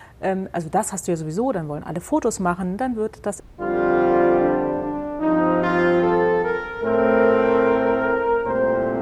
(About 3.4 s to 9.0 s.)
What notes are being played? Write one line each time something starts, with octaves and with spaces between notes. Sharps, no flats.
F2 D3 G3 C4 F4
D4
D4
G2 F3 C4 D#4
F4
A4
A#4
A2 A3 C4 A#4
C2 A#2 A3 C4 C5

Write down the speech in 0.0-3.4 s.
Ähm, also das hast du ja sowieso, dann wollen alle Fotos machen, dann wird das